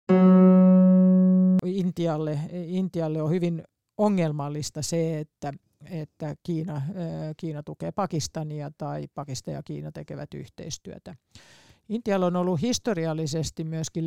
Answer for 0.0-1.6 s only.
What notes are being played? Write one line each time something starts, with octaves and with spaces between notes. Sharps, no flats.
F#3